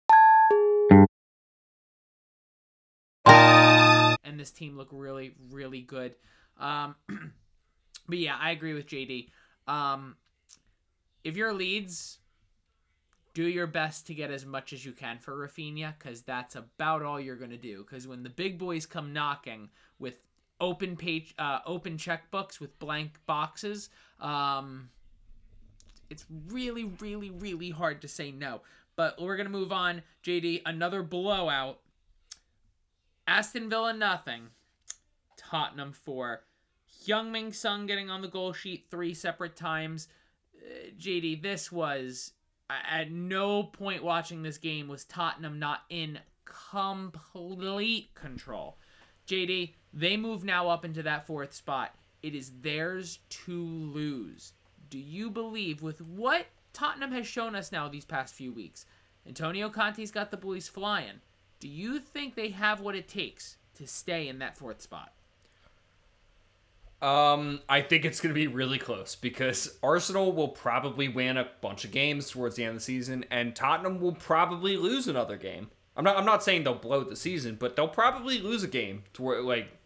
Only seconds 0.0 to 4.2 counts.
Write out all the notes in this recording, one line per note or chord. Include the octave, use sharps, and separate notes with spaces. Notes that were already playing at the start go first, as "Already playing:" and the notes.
A5 G#6
G#4
G2
A#2 D#4 A#4 G5 A5 C6 D#6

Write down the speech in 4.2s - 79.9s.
and this team look really, really good. Um, but yeah, I agree with JD. Um, if you're Leeds, do your best to get as much as you can for Raphinha because that's about all you're gonna do. Because when the big boys come knocking with open page, uh, open checkbooks with blank boxes, um, it's really, really, really hard to say no. But we're gonna move on. JD, another blowout. Aston Villa nothing. Tottenham four. Heung-min Son getting on the goal sheet three separate times. Uh, JD, this was at no point watching this game was Tottenham not in complete control. JD, they move now up into that fourth spot. It is theirs to lose. Do you believe with what Tottenham has shown us now these past few weeks? Antonio Conte's got the boys flying. Do you think they have what it takes to stay in that fourth spot? Um, I think it's going to be really close because Arsenal will probably win a bunch of games towards the end of the season, and Tottenham will probably lose another game. I'm not. I'm not saying they'll blow the season, but they'll probably lose a game to like